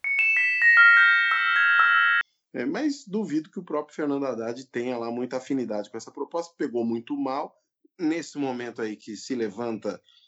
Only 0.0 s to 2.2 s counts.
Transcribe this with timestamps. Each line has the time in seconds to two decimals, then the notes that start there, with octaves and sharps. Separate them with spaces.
0.04 C#7
0.19 E7
0.37 B6
0.62 A#6
0.77 F6
0.97 G6
1.31 E6
1.56 G#6
1.79 E6